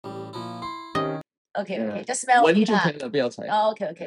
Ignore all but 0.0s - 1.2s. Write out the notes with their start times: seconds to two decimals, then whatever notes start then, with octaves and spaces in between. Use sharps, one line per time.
0.04 A1 G3
0.33 A#2 F3 E4
0.62 E4 C6
0.95 C3 D#3 C#4 D#5